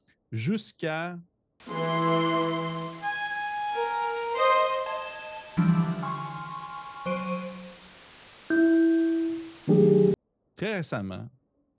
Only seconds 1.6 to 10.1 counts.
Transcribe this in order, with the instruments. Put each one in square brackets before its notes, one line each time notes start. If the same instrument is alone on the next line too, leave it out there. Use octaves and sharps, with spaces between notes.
[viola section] E3 C6
[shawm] G#5
[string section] A#4
[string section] C5 D#5 [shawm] C6
[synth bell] D#5 A5 G#6 E7 G7
D3 E3 F3 G3 D4
G#5 C6 C#6 F6
F#3 C5 C#6 D7 D#7
[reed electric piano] E4 G6
D#3 F#3 A3 D4 G4 G#4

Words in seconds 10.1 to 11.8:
très récemment